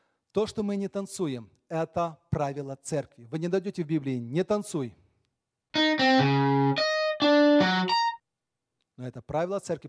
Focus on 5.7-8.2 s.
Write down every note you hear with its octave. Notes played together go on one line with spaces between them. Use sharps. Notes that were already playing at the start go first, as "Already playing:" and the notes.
D#4
C4
C#3
D#5
D4
F#3
A#5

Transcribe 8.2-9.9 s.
Но это правило церкви.